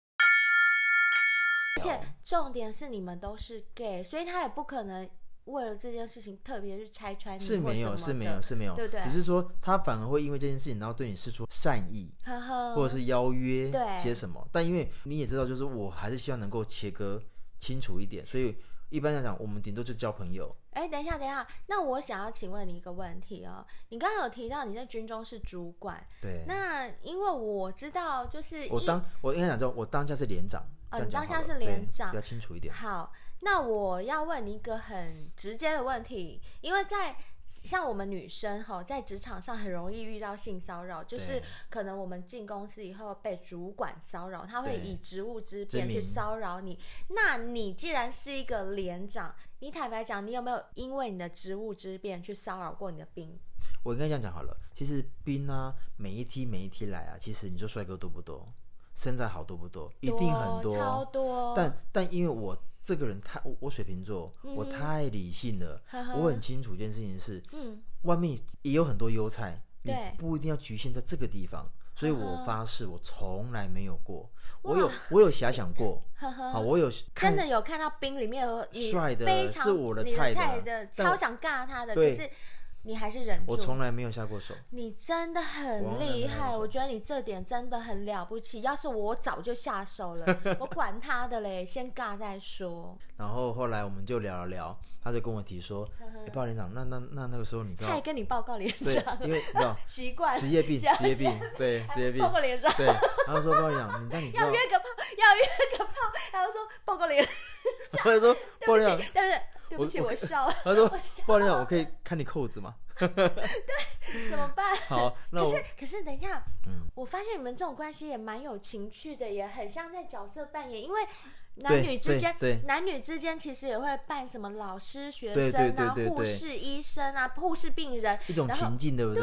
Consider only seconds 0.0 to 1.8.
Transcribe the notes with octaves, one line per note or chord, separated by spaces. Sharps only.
F6 A6 C#7
F6 A6 C#7